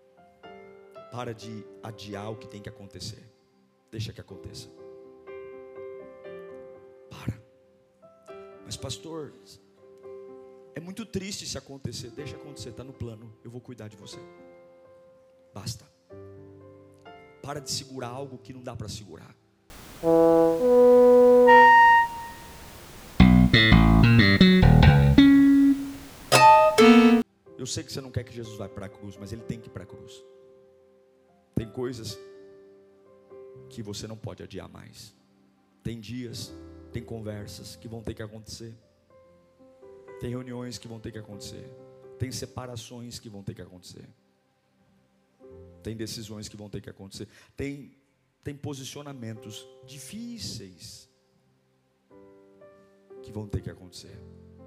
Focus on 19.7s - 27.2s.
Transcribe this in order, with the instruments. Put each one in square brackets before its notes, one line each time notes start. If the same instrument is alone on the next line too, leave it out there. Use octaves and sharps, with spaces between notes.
[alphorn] E3
B3
[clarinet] A#5
[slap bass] B1
A2
A1
A#2
G2
F#3
D#1
C#2
C#4
[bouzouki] D#5 F5 A5
[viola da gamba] A#3 B3 [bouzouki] A4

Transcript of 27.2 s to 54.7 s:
Eu sei que você não quer que Jesus vá para a cruz, mas ele tem que ir para a cruz. Tem coisas que você não pode adiar mais. Tem dias, tem conversas que vão ter que acontecer. Tem reuniões que vão ter que acontecer. Tem separações que vão ter que acontecer. Tem decisões que vão ter que acontecer. Tem, tem posicionamentos difíceis que vão ter que acontecer.